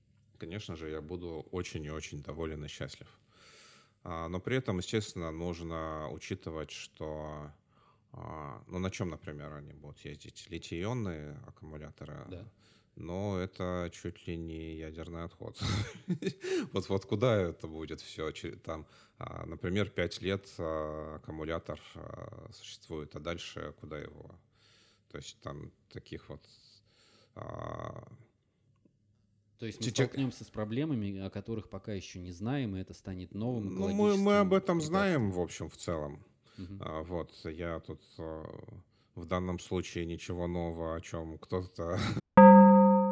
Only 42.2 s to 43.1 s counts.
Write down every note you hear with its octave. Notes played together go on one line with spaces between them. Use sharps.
G3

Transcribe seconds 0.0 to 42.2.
конечно же, я буду очень и очень доволен и счастлив. А, но при этом, естественно, нужно учитывать, что а, ну, на чем, например, они будут ездить? Литий-ионные аккумуляторы. Да. Но это чуть ли не ядерный отход. вот, вот куда это будет все? Там, а, например, 5 лет аккумулятор существует, а дальше куда его? То есть там таких вот то есть мы Чуть столкнемся с проблемами, о которых пока еще не знаем, и это станет новым. Ну, мы, мы об этом знаем, в общем, в целом. Угу. А, вот, я тут а, в данном случае ничего нового, о чем кто-то